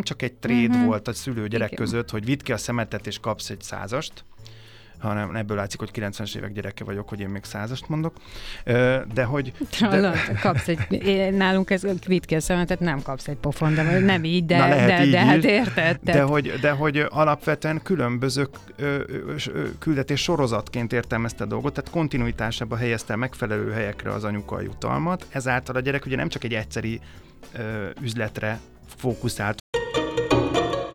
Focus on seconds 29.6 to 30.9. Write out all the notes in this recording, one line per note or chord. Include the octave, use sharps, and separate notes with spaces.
A#4 A#5
D#4 A#4 D5
A#4
A#1 D#2 C#4 D#4 C#5 C#6
E4 F4 A#4 D5
C#5